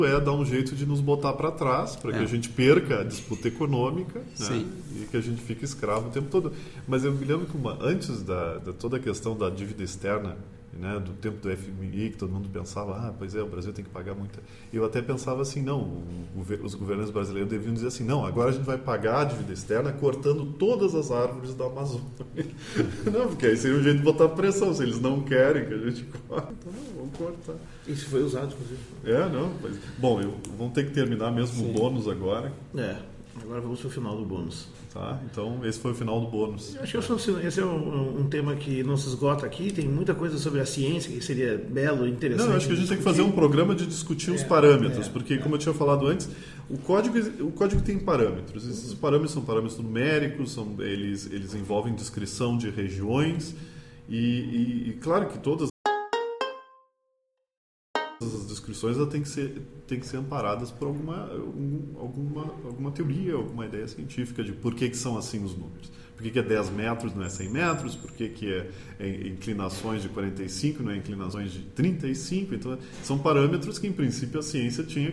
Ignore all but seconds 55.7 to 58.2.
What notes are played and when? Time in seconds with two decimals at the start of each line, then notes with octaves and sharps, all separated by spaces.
55.86 G#4
56.13 A#4
56.41 C5
57.95 D#4